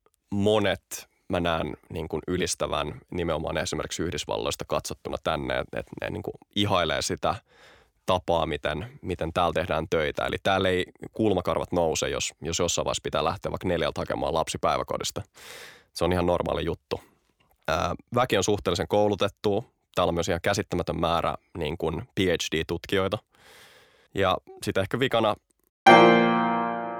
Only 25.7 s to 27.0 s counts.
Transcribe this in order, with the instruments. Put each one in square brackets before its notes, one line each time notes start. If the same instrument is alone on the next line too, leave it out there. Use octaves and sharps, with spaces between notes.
[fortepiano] A#2 F3 A#3 G5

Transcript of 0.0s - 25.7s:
monet mä näen niin kuin ylistävän nimenomaan esimerkiksi Yhdysvalloista katsottuna tänne, että, ne niin kuin ihailee sitä tapaa, miten, miten täällä tehdään töitä. Eli täällä ei kulmakarvat nouse, jos, jos jossain vaiheessa pitää lähteä vaikka neljältä hakemaan lapsi päiväkodista. Se on ihan normaali juttu. Ää, väki on suhteellisen koulutettu. Täällä on myös ihan käsittämätön määrä niin kuin PhD-tutkijoita. Ja sitten ehkä vikana